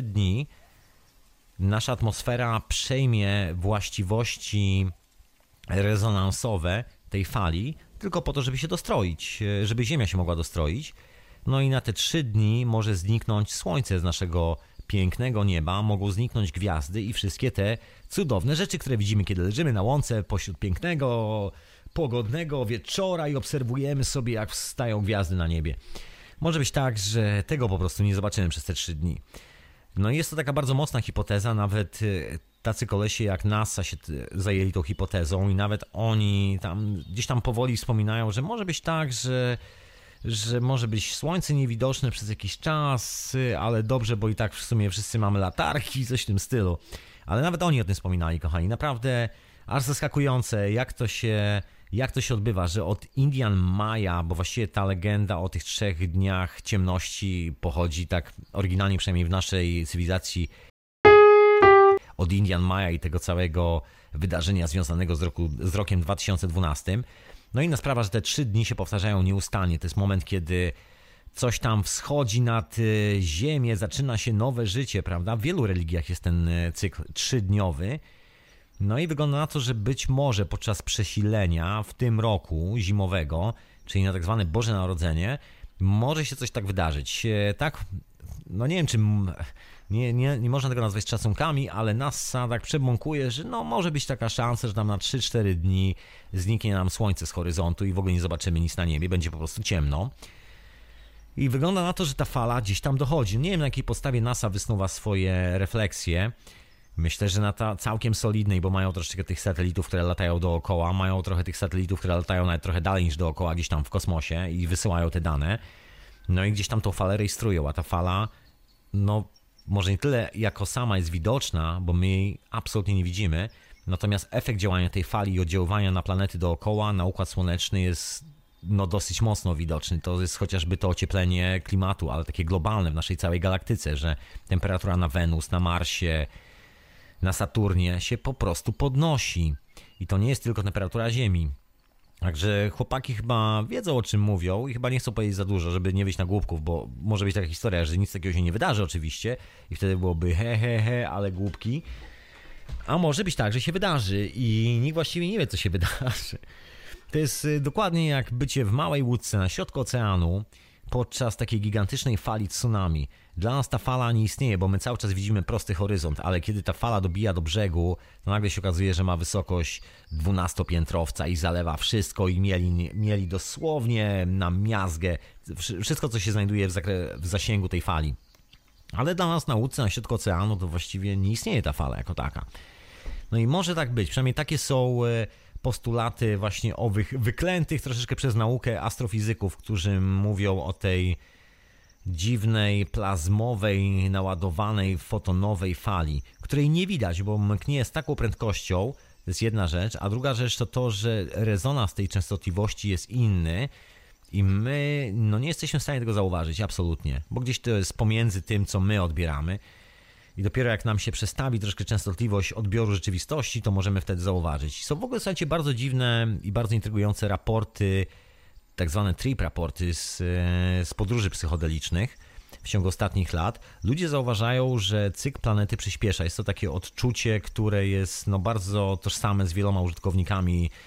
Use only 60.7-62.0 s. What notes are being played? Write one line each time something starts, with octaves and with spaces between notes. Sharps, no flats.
G#4
G4